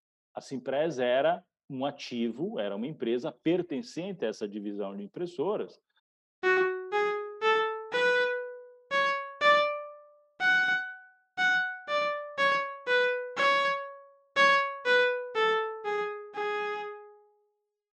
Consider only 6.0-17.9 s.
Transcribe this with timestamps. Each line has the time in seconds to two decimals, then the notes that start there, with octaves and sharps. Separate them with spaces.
6.43 F#4
6.92 G#4
7.42 A4
7.92 B4
8.91 C#5
9.41 D5
10.40 F#5
11.38 F#5
11.88 D5
12.38 C#5
12.87 B4
13.37 C#5
14.36 C#5
14.85 B4
15.35 A4
15.85 G#4
16.35 G#4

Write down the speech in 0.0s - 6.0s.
a Simpress era um ativo, era uma empresa pertencente a essa divisão de impressoras,